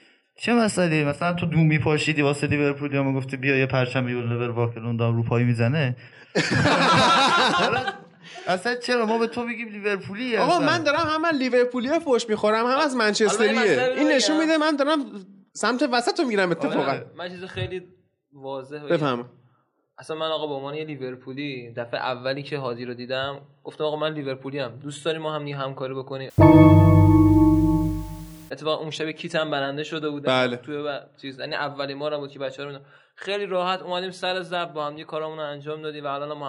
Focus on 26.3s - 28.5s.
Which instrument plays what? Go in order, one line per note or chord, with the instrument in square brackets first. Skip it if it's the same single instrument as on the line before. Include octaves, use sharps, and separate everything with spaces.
[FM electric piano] G1 D#3 E3 D#4 A5 C#6